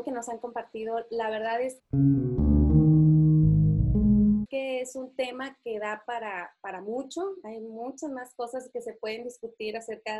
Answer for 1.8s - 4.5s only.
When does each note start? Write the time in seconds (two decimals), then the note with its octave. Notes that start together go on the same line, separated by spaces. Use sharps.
1.93 C#3
2.17 B2
2.38 D2
2.70 D#3
3.43 G#1
3.79 B1
3.95 G#3